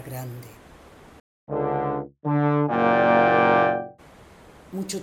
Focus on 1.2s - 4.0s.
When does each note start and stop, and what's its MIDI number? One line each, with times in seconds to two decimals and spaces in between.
1.49 1.99 37
1.49 1.99 50
2.25 2.64 50
2.69 3.91 30
2.69 3.91 46
2.69 3.91 58
2.69 3.91 74
2.69 3.91 78
2.69 3.91 79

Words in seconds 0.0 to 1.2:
grande.